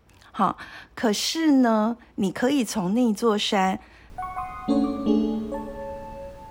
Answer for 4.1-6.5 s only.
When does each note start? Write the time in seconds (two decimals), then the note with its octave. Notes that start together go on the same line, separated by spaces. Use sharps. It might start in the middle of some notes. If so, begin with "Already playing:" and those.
4.18 F#5 C#6
4.36 F#5 C6 D#6
4.68 A3 C#4 D4 A4 C#5
4.84 D6
5.06 A3 D4 G#4
5.52 C#5 A5